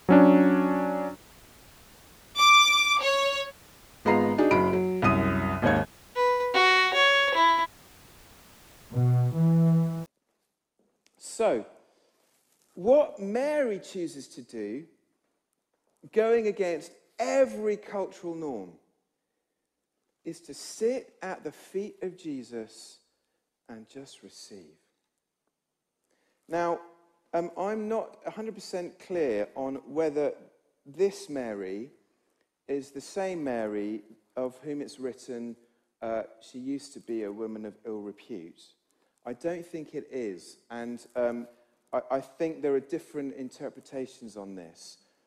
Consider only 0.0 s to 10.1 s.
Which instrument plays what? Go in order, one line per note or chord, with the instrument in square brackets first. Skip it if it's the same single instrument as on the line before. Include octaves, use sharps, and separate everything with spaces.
[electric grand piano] F#3 C#4 D4
[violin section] D6
C#5
[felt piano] G#1 G#3 B3 F4 A#5 C7
D4 D#4 F#4 G#4
F#1 F#2 F#4 B5 D7
F#3
C2 F#2 D#6 D#7
G#1 D#2 D#3 C#5 G#6
[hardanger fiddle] B4
F#4
C#5
E4
[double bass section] B2
E3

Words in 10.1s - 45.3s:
So, what Mary chooses to do, going against every cultural norm, is to sit at the feet of Jesus and just receive. Now, um, I'm not 100% clear on whether this Mary is the same Mary of whom it's written, uh, she used to be a woman of ill repute. I don't think it is. And um, I, I think there are different interpretations on this.